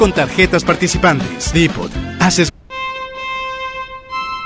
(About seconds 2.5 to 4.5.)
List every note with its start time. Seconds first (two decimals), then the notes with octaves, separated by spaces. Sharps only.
2.71 C5
3.15 C5
4.10 C6 E6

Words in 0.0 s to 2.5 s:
con tarjetas participantes. Depot. Haces